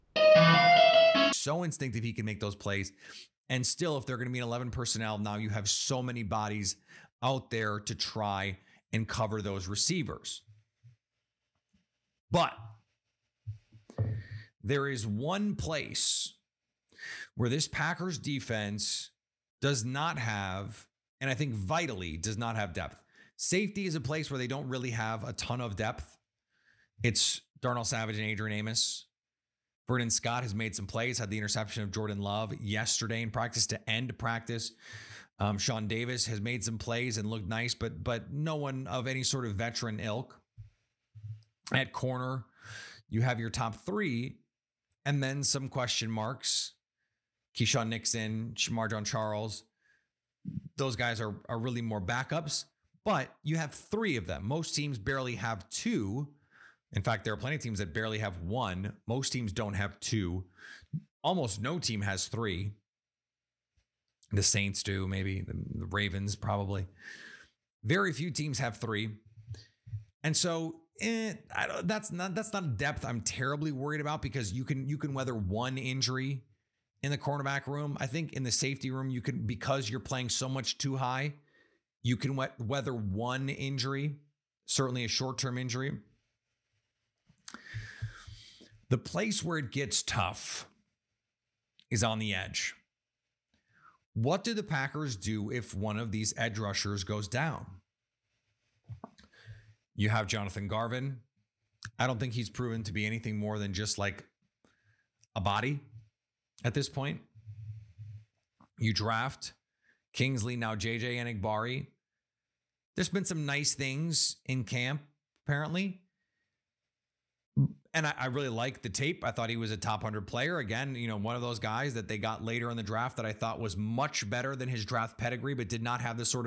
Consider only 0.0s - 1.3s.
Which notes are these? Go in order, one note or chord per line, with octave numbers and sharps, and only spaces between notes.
D#5
E3
F5
E5
E5
C#4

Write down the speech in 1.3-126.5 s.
so instinctive he can make those plays. And still, if they're going to be an 11 personnel, now you have so many bodies out there to try and cover those receivers. But there is one place where this Packers defense does not have, and I think vitally does not have depth. Safety is a place where they don't really have a ton of depth. It's Darnell Savage and Adrian Amos. Vernon Scott has made some plays, had the interception of Jordan Love yesterday in practice to end practice. Um, Sean Davis has made some plays and looked nice, but but no one of any sort of veteran ilk. At corner, you have your top three, and then some question marks. Keisean Nixon, Shemar Jean-Charles. Those guys are, are really more backups, but you have three of them. Most teams barely have two. In fact, there are plenty of teams that barely have one. Most teams don't have two. Almost no team has three. The Saints do, maybe. The Ravens, probably. Very few teams have three. And so eh, that's not that's not a depth I'm terribly worried about because you can you can weather one injury in the cornerback room. I think in the safety room you can because you're playing so much too high, you can weather one injury, certainly a short-term injury. The place where it gets tough is on the edge. What do the Packers do if one of these edge rushers goes down? You have Jonathan Garvin. I don't think he's proven to be anything more than just like a body at this point. You draft Kingsley, now JJ Enagbare. There's been some nice things in camp, apparently and I, I, really like the tape. I thought he was a top 100 player. Again, you know, one of those guys that they got later in the draft that I thought was much better than his draft pedigree, but did not have the sort